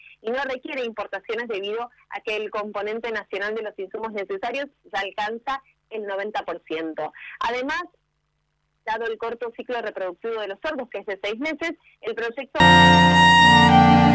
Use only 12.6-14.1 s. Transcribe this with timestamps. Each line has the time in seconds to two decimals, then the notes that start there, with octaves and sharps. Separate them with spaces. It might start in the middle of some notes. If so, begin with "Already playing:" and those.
Already playing: F2 D3 F3 D4 A#5
13.13 A#5
13.42 F2 D3 A#3 D4
13.71 G5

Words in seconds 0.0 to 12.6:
y no requiere importaciones debido a que el componente nacional de los insumos necesarios ya alcanza el 90%. Además, dado el corto ciclo reproductivo de los cerdos, que es de seis meses, el proyecto